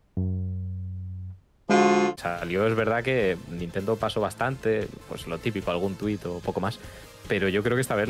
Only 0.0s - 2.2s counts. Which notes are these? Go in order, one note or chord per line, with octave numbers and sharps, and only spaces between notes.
F#2
D3 F3 G#3 F4 F#4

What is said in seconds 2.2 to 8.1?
salió es verdad que Nintendo pasó bastante, pues lo típico, algún tuit o poco más. Pero yo creo que esta vez